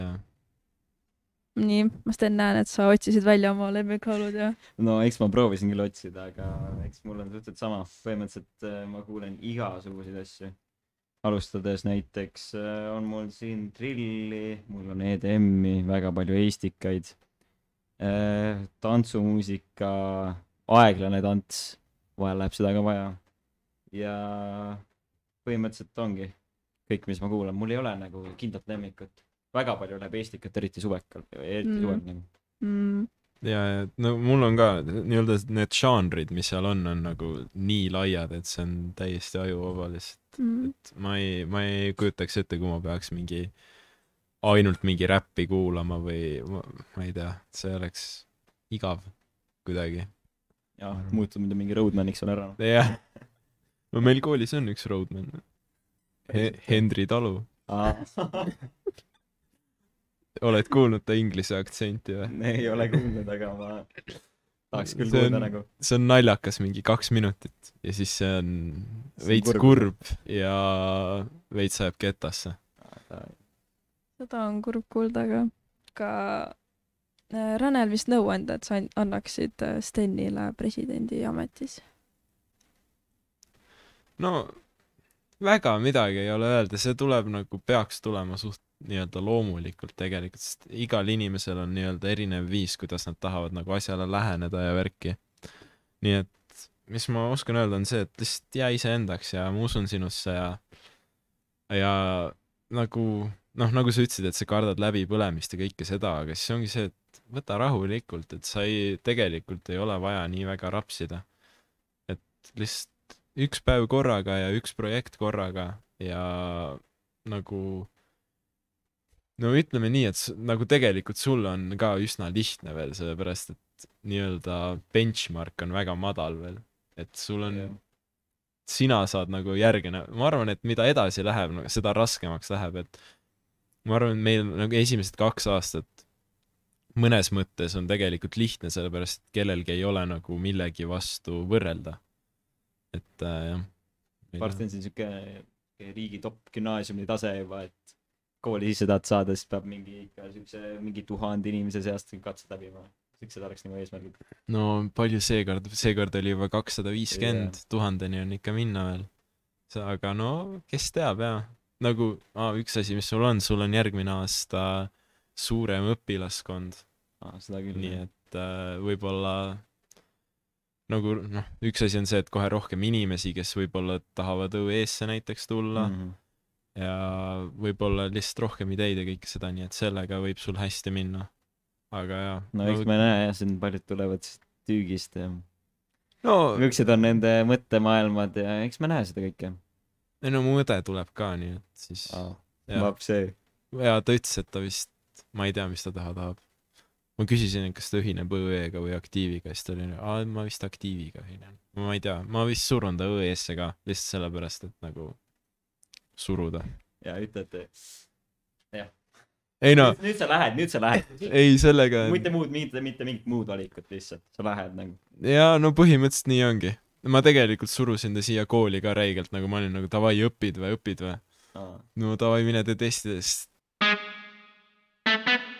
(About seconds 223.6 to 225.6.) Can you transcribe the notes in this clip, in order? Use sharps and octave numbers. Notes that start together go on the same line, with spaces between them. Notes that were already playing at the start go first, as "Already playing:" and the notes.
G#3
A3
B3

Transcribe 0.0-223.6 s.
äh, nii, ma Sten näen, et sa otsisid välja oma lemmiklaulud ja no eks ma proovisin küll otsida, aga eks mul on suhteliselt sama, põhimõtteliselt äh, ma kuulen igasuguseid asju. alustades näiteks äh, on mul siin trilli, mul on EDM-i, väga palju eestikaid, tantsumuusika, aeglane tants, vahel läheb seda ka vaja. ja põhimõtteliselt ongi kõik, mis ma kuulan, mul ei ole nagu kindlat lemmikut. Väga palju läheb eestikat, eriti suvekal, eriti Mm. suvel nagu. mm, ja, ja no mul on ka nii-öelda need žanrid, mis seal on, on nagu nii laiad, et see on täiesti ajuvaba lihtsalt, mm, et ma ei, ma ei kujutaks ette, kui ma peaks mingi, ainult mingi räppi kuulama või ma, ma ei tea, see oleks igav kuidagi. jah, muutud muidu mingi roadman'iks on ära. jah, no meil koolis on üks roadman He, Hendri Talu, oled kuulnud ta inglise aktsenti või? ei ole kuulnud, aga ma tahaks küll See on- kuulda nagu. see on naljakas, mingi kaks minutit ja siis see on See veits kurb. kurb ja veits ajab ketasse. seda on kurb kuulda, aga ka äh, Ranel vist nõuanded sa an- annaksid äh, Stenile presidendi ametis. no väga midagi ei ole öelda, see tuleb nagu, peaks tulema suht nii-öelda loomulikult tegelikult, sest igal inimesel on nii-öelda erinev viis, kuidas nad tahavad nagu asjale läheneda ja värki. nii et mis ma oskan öelda, on see, et lihtsalt jää iseendaks ja ma usun sinusse ja ja nagu noh, nagu sa ütlesid, et sa kardad läbipõlemist ja kõike seda, aga siis ongi see, et võta rahulikult, et sa ei, tegelikult ei ole vaja nii väga rapsida. et lihtsalt üks päev korraga ja üks projekt korraga ja nagu no ütleme nii, et nagu tegelikult sul on ka üsna lihtne veel, sellepärast et nii-öelda benchmark on väga madal veel, et sul on Jah. sina saad nagu näha, ma arvan, et mida edasi läheb no,, seda raskemaks läheb, et ma arvan, et meil nagu esimesed kaks aastat mõnes mõttes on tegelikult lihtne, sellepärast et kellelgi ei ole nagu millegi vastu võrrelda. et äh, jah. varsti on siin siuke riigi top gümnaasiumi tase juba, et kooli sisse tahad saada, siis peab mingi ikka siukse mingi tuhande inimese seast katsed läbima. siuksed oleks nagu eesmärgid. no palju seekord, seekord oli juba kakssada viiskümmend, tuhandeni on ikka minna veel. aga no kes teab jaa, nagu ah, üks asi, mis sul on, sul on järgmine aasta suurem õpilaskond, küll. nii et äh, võib-olla nagu noh, üks asi on see, et kohe rohkem inimesi, kes võib-olla tahavad õue-eesse näiteks tulla mm. -hmm. Ja võib-olla lihtsalt rohkem ideid ja kõike seda, nii et sellega võib sul hästi minna. aga jaa. no eks me näe jah, siin paljud tulevad tüügist ja no millised on nende mõttemaailmad ja eks me näe seda kõike. ei no mu õde tuleb ka, nii et siis Jaa. vaap see. ja ta ütles, et ta vist, ma ei tea, mis ta teha tahab. ma küsisin, et kas ta ühineb õe-ga või aktiiviga, siis ta oli, aa, ma vist aktiiviga ühinen. ma ei tea, ma vist surun ta õe-sse ka, lihtsalt sellepärast, et nagu suruda. ja ütlete. ei no, nüüd sa lähed, nüüd sa lähed. ei sellega, mitte muud, mitte, mitte mingit muud valikut lihtsalt, sa lähed nagu. jaa, no põhimõtteliselt nii ongi. ma tegelikult surusin ta siia kooli ka räigelt, nagu ma olin nagu davai, õpid või, õpid või. no davai, mine tee testi, sest